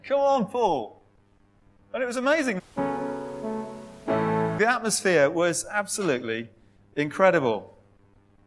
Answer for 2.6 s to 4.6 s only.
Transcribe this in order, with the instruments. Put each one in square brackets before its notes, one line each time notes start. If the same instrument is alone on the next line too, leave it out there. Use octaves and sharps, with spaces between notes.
[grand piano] C#3 F#3 B3 A4 [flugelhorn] C#4
[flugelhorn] A3
[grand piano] A2 E3 C#4 E4 [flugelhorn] A3